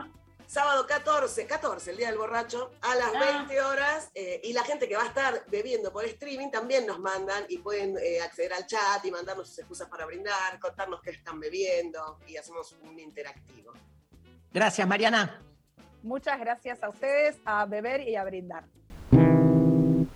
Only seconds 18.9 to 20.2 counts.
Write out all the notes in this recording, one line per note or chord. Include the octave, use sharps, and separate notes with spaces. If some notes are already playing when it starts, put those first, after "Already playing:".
C3 D#3 E3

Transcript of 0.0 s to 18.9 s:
¿no? Sábado 14, 14, el día del borracho, a las Ah. 20 horas. eh, y la gente que va a estar bebiendo por streaming también nos mandan y pueden eh, acceder al chat y mandarnos sus excusas para brindar, contarnos qué están bebiendo y hacemos un interactivo. Gracias, Mariana. Muchas gracias a ustedes, a beber y a brindar.